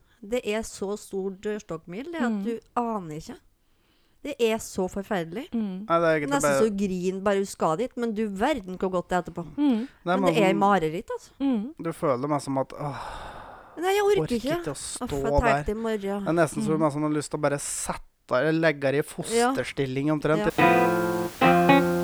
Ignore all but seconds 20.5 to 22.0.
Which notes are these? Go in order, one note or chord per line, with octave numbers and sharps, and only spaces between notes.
A2 F3 B3
F2 D3 F3 C4
C#4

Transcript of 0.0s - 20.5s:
Det er så stor dørstokkmil det at Mm. du aner ikke. Det er så forferdelig. Mm. Nei, det er Nesten bare så grin bare du skal dit, men du verden hvor godt det er etterpå. Mm. Men men det er sånn- mareritt, altså. Mm. Du føler meg som at åh, Nei, jeg orker orker ikke. ikke å stå jeg der. Det er nesten så du Mm. nesten har lyst til å bare sette eller legge deg i fosterstilling omtrent Ja.